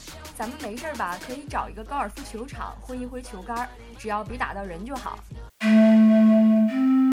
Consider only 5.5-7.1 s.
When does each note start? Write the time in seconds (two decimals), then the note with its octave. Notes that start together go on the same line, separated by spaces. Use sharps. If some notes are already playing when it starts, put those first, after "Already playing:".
5.62 A3
6.69 C4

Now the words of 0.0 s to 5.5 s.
咱们没事儿吧？可以找一个高尔夫球场挥一挥球杆，只要别打到人就好。